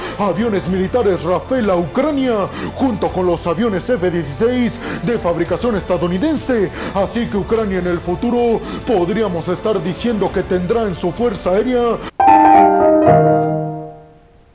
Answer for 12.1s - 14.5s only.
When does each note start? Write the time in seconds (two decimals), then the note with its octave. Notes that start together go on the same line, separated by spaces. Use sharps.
12.20 G5
12.27 D#4 A5
12.45 G5
12.54 G3 F5
12.80 D#4 D#5
13.02 D#5
13.06 D#3 F5